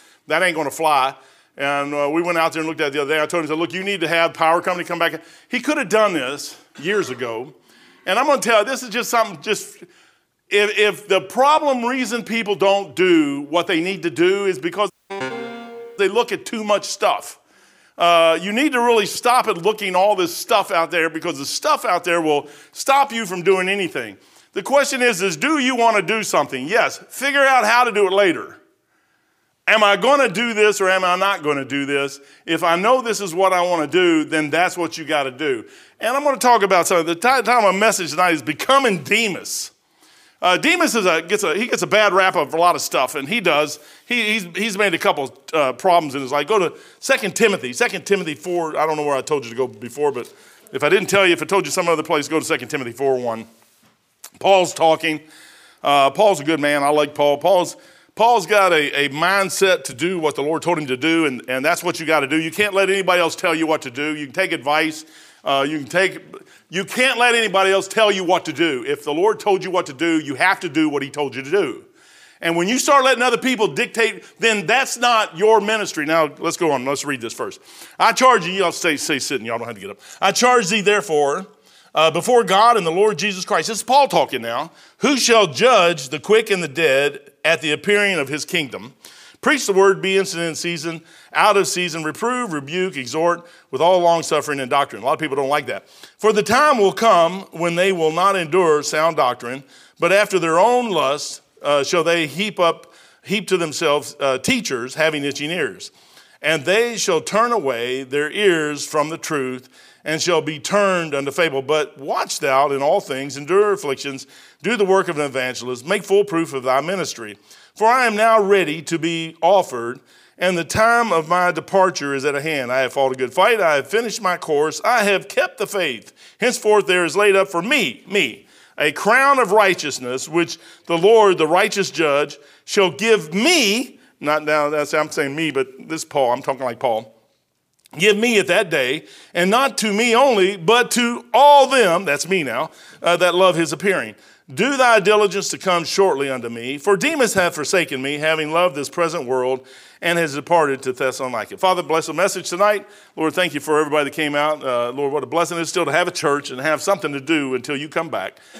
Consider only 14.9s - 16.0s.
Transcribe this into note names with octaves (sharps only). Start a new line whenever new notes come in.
G3
C3
A#3